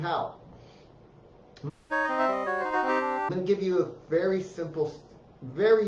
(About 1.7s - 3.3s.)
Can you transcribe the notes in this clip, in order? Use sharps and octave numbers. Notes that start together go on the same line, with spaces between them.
D#4 C#5
C4 D#5
E5
G3 D#5
F#4 C#5
D#4 C5
F#4
C4 G4
D4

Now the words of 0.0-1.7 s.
how. I'm